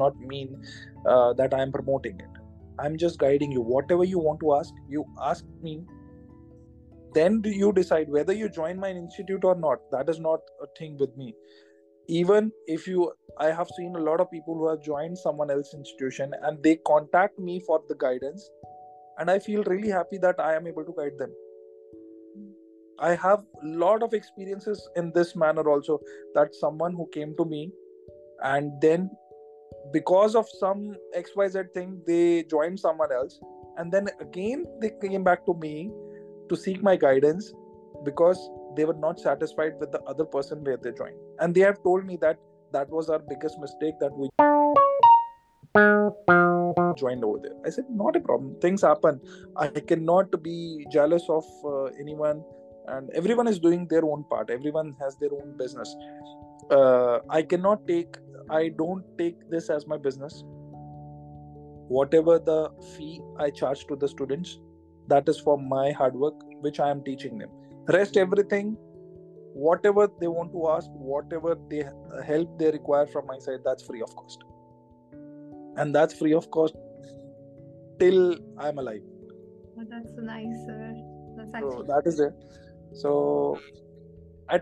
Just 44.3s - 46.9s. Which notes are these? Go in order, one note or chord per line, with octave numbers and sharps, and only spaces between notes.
D4
C#5
A#5
G#3
F3
F3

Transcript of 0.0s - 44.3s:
not mean uh, that i am promoting it. I'm just guiding you. Whatever you want to ask you ask me. Then do you decide whether you join my institute or not. That is not a thing with me. Even if you i have seen a lot of people who have joined someone else's institution and they contact me for the guidance and i feel really happy that i am able to guide them i have a lot of experiences in this manner also that someone who came to me and then because of some xyz thing they joined someone else and then again they came back to me to seek my guidance because they were not satisfied with the other person where they joined. And they have told me that that was our biggest mistake that we